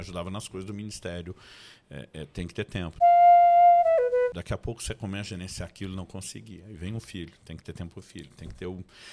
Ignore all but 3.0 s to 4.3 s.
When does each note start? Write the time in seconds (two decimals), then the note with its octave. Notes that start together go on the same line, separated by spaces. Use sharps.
3.01 F5
3.84 E5
3.98 B4
4.11 B4